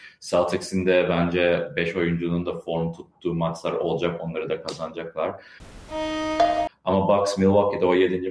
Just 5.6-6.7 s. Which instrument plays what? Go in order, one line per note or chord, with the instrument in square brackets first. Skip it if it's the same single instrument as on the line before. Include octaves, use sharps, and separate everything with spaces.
[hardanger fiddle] D#4
[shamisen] F5